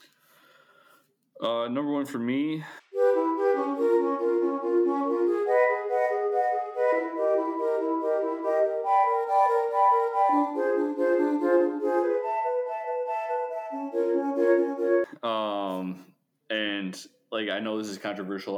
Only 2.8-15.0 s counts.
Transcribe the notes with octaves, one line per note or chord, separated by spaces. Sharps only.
G4 B4
E4
G4 B4
C#4
F4 A#4
C#4
F4 A#4
C#4
F4 A#4
C#4
F4 A#4
G#4
B4 D#5 F#5
G#4
B4 D#5 F#5
G#4
B4 D#5 F#5
G#4
B4 D#5 F#5
E4
G4 A#4 D#5
E4
G4 A#4 D#5
E4
G4 A#4 D#5
E4
G4 A#4 D#5
A#4
D5 G5 B5
A#4
D5 G5 B5
A#4
D5 G5 B5
A#4
D5 G5 B5
D4
F4 G#4 C5
D4
F4 G#4 C5
D4
F4 G#4 C5
D4
F4 G#4 C5
B4
E5 A5
B4
E5 A5
B4
E5 A5
B4
E5 A5
C#4
F4 A#4 C#5
C#4
F4 A#4 C#5
C#4
F4 A#4 C#5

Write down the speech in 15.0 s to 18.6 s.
um, and like I know this is controversial.